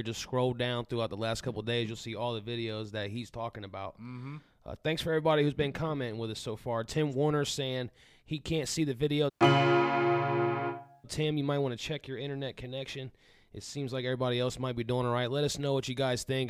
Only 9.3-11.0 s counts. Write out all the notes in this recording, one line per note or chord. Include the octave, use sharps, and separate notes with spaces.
A#2 C#3 F#7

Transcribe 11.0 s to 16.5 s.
Tim, you might want to check your internet connection. It seems like everybody else might be doing all right. Let us know what you guys think.